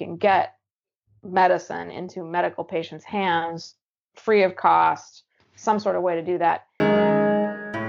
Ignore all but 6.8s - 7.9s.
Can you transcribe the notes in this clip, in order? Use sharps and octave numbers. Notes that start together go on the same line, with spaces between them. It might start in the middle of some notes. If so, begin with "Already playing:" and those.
Already playing: F#2 D#3 G#3
A2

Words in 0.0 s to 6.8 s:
can get medicine into medical patients' hands free of cost, some sort of way to do that?